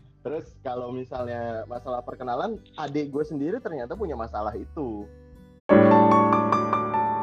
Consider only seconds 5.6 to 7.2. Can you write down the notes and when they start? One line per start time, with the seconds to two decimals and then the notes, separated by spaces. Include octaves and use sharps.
5.69 A2 G3 D4 C#5
5.91 A5
6.11 C#6
6.33 D6
6.52 D6
6.73 D6
6.94 A5